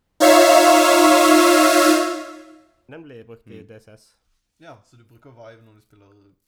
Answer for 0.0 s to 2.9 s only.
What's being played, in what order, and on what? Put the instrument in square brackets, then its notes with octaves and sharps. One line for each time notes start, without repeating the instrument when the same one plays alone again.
[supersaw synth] D#4 F4 C#5 E5 F5